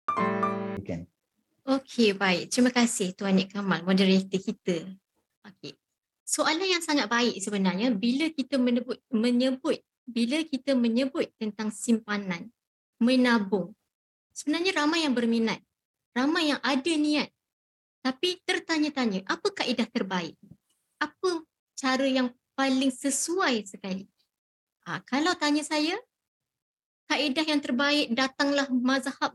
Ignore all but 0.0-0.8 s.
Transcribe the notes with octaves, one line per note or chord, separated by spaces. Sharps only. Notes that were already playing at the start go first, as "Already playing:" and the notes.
D6
A2 G3 C6
D6